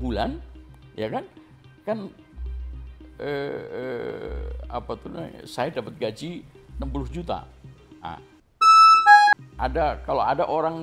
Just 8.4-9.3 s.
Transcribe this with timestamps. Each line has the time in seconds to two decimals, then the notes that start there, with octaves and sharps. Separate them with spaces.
8.61 E6
9.07 G#5